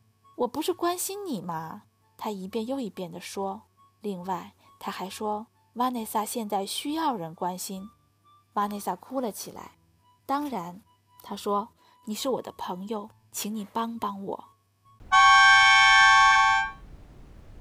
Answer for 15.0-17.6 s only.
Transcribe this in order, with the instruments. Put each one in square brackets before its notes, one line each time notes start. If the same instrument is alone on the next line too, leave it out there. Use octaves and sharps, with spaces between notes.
[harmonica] G5 A5 C#6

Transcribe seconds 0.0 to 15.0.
：“我不是关心你吗？”他一遍又一遍地说。另外，他还说，瓦内萨现在需要人关心。瓦内萨哭了起来。当然，他说：“你是我的朋友，请你帮帮我。”